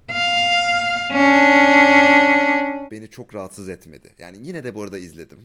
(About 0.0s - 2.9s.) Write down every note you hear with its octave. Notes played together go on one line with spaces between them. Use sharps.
F5
C#4 D4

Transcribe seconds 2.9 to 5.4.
beni çok rahatsız etmedi. Yani yine de bu arada izledim.